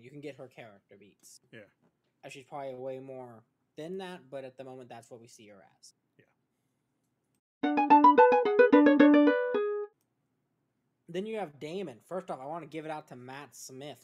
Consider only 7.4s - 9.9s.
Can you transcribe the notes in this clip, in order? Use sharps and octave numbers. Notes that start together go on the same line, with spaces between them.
D4 F#5
G#5
D4 A5
B5
B4 A5
G#5
G#4 F#5
B4
D4 B4
C#5
D4 C#5
D5
B4
G#4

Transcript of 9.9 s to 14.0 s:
Then you have Daemon. First off, I want to give it out to Matt Smith.